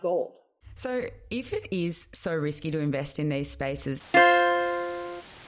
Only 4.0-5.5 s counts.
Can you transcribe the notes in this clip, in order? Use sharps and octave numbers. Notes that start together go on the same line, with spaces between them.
F4 C5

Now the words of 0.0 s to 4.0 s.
gold. So if it is so risky to invest in these spaces